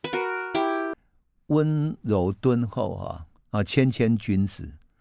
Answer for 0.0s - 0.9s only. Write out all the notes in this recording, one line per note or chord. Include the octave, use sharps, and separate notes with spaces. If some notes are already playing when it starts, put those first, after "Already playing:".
B4
F#4 A#4
E4 G4